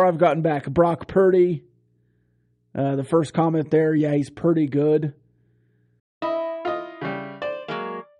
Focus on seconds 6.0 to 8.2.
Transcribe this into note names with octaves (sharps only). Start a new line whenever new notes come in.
E4 D#5
F4 D#5
C#3 G3
C5 D5
F#3 G#3 A#3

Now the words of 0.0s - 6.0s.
I've gotten back Brock Purdy. Uh, the first comment there, yeah, he's pretty good.